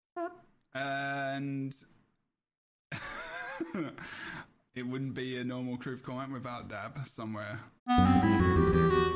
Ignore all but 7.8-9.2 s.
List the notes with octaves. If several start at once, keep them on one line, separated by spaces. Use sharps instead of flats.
B3
F#2
C4
G2
G#2 E4
F2 F#4
E2 G4
F2
E2 G4
F#4